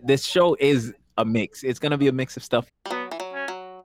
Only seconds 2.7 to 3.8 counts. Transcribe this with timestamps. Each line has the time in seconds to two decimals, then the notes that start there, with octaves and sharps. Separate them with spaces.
2.86 G3
2.91 F#3 B3
3.11 E3
3.20 F#3
3.34 C#4
3.48 F#3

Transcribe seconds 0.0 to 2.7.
this show is a mix. It's gonna be a mix of stuff,